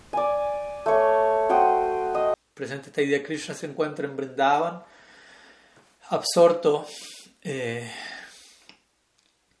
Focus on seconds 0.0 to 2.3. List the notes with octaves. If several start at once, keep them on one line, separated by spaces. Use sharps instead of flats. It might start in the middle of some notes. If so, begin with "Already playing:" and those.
D5 G#5
A3 C#5
F#4 C5 G5 D#6
D#5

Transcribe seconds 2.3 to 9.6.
presenta esta idea, Krishna se encuentra en Vrindavan, absorto, eh,